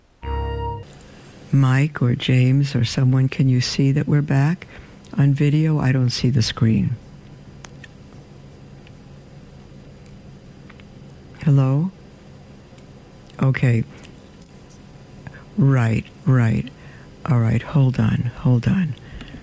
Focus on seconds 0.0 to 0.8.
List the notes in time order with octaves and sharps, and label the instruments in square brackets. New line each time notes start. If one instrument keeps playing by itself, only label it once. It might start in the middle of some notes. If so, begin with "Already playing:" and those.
[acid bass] C#2 [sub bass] G#2 [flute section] A#4 A#5